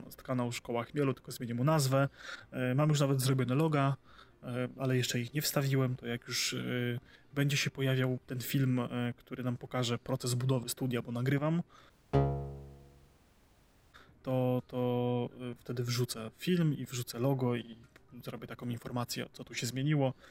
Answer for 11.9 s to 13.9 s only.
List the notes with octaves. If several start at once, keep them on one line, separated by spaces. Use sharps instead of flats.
C#2 C#3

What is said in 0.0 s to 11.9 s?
kanał Szkoła Chmielu, tylko zmienię mu nazwę E, mam już nawet zrobione loga, ale jeszcze ich nie wstawiłem. To jak już e, będzie się pojawiał ten film, który nam pokaże proces budowy studia, bo nagrywam,